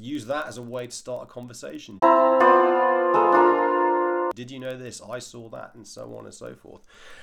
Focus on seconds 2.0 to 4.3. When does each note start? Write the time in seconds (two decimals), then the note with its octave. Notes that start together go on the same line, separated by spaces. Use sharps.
2.02 C4 E4 A5 A#5
2.40 B3 F4 C5 D5
3.14 G#3 A4 C5 A#5
3.32 D4 F4 A#4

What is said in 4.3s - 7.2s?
Did you know this? I saw that, and so on and so forth.